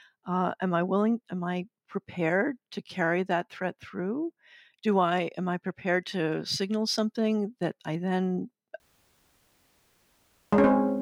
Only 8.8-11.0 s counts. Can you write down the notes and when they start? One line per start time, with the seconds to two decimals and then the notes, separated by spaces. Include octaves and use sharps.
10.53 G#3
10.58 C#4
10.64 C4